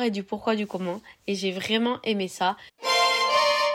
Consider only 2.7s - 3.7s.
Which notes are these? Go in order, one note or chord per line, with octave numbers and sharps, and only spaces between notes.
A3 A#4 C5 F5 C6 C7
D5 D#5 A#5 C6 C#6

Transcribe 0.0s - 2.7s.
et du pourquoi du comment. Et j'ai vraiment aimé ça.